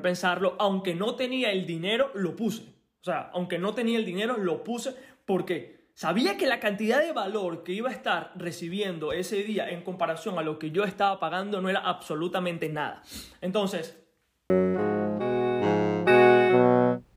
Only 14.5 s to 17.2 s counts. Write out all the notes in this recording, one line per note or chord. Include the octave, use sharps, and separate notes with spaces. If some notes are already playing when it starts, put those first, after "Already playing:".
Already playing: F#2 F#3
G#2 F3 G#3 F#4
B2 G#3 F#4
G#2 F3 G#3
B2 G#3 F#4
B2 F#3